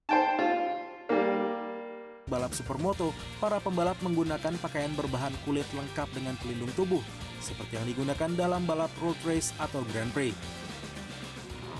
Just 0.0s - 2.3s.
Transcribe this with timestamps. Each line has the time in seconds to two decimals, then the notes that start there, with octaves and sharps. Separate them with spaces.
0.09 C5 G5 A5
0.39 F4
1.09 G3 A#3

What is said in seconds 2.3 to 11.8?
balap supermoto, para pembalap menggunakan pakaian berbahan kulit lengkap dengan pelindung tubuh, seperti yang digunakan dalam balap road race atau Grand Prix.